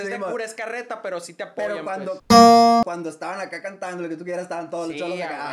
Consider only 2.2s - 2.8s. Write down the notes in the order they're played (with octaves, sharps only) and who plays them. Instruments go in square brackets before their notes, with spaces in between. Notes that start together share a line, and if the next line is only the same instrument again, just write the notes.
[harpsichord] A#3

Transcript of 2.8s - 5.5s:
cuando estaban acá cantando, lo que tú quieras, estaban todos los cholos acá.